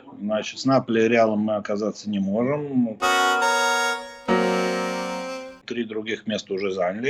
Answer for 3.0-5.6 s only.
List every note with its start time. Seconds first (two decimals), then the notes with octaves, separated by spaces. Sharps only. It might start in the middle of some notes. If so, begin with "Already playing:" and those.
3.02 B3 C#4 F#4 A#4 D#6
3.42 C#5 A#5
4.28 F#3 A#3 C4 D5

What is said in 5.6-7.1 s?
Три других места уже заняли.